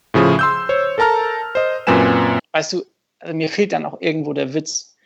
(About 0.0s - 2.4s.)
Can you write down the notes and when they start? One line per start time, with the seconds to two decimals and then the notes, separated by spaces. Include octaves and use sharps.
0.14 A2 C#3 F3 G#4
0.39 C6 E6 G6
0.69 C5 C#5
0.98 A4 A#4 A5 A#5 F6
1.55 C5 D#5
1.87 F#2 A#2 C4 B4 G#5 E7